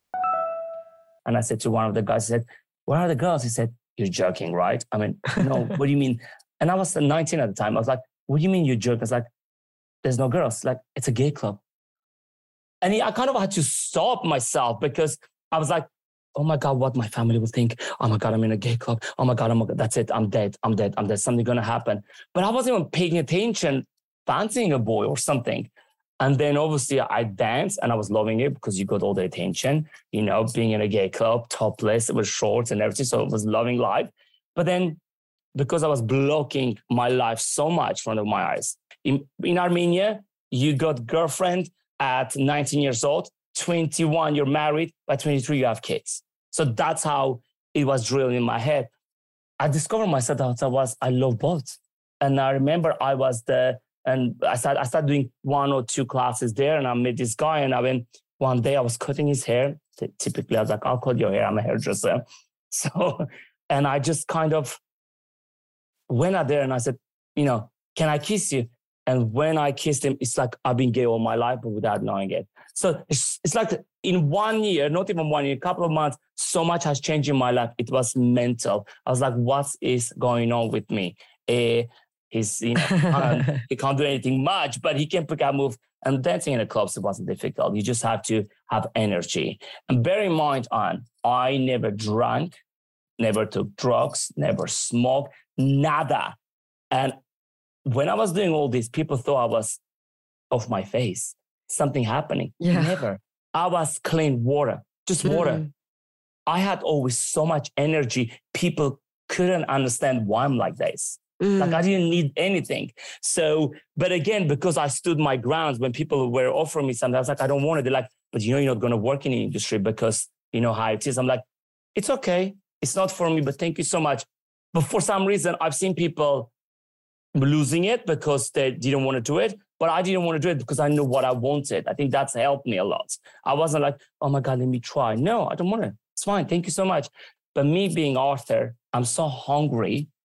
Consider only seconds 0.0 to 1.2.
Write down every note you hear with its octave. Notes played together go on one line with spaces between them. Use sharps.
F#5
E6
E5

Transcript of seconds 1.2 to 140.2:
And I said to one of the guys, I said, where are the girls? He said, you're joking, right? I mean, no, what do you mean? And I was 19 at the time. I was like, what do you mean you're joking? I was like, there's no girls. Like, it's a gay club. And I kind of had to stop myself because I was like, oh my God, what my family will think. Oh my God, I'm in a gay club. Oh my God, I'm, that's it. I'm dead. I'm dead. I'm dead. Something going to happen. But I wasn't even paying attention, fancying a boy or something. And then obviously I danced and I was loving it because you got all the attention, you know, being in a gay club, topless, it was shorts and everything. So it was loving life. But then because I was blocking my life so much in front of my eyes in, in Armenia, you got girlfriend at 19 years old, 21, you're married. By 23, you have kids. So that's how it was drilled in my head. I discovered myself that I was, I love both. And I remember I was the, and I started, I started doing one or two classes there and I met this guy and I went, one day I was cutting his hair. Typically I was like, I'll cut your hair. I'm a hairdresser. So, and I just kind of went out there and I said, you know, can I kiss you? And when I kissed him, it's like I've been gay all my life, but without knowing it. So it's, it's like in one year, not even one year, a couple of months, so much has changed in my life. It was mental. I was like, what is going on with me? Uh, he's, you know, he can't do anything much, but he can pick up move. And dancing in the clubs, it wasn't difficult. You just have to have energy. And bear in mind, on I never drank, never took drugs, never smoked, nada. And when I was doing all this, people thought I was off my face, something happening. Yeah. Never. I was clean water, just mm. water. I had always so much energy. People couldn't understand why I'm like this. Mm. Like I didn't need anything. So, but again, because I stood my grounds when people were offering me something, I was like, I don't want it. They're like, but you know, you're not going to work in the industry because you know how it is. I'm like, it's okay. It's not for me, but thank you so much. But for some reason, I've seen people losing it because they didn't want to do it. But I didn't want to do it because I knew what I wanted. I think that's helped me a lot. I wasn't like, oh my God, let me try. No, I don't want to. It's fine. Thank you so much. But me being Arthur, I'm so hungry.